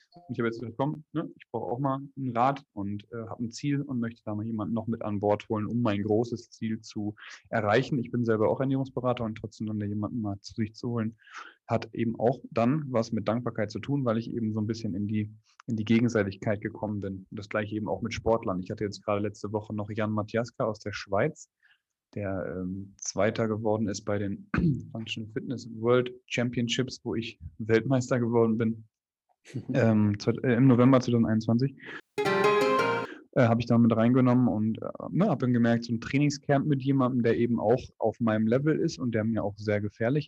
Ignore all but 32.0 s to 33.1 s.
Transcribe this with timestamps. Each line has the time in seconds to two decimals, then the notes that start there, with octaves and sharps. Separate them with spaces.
32.18 G#4
32.25 A#2 F3 G3 G4
32.44 G#3 G#4
32.61 C4 C5
32.78 A#2 F3 G#3 A#3 A#4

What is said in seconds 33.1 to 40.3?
äh, habe ich da mit reingenommen und äh, ne, habe dann gemerkt, so ein Trainingscamp mit jemandem, der eben auch auf meinem Level ist und der mir auch sehr gefährlich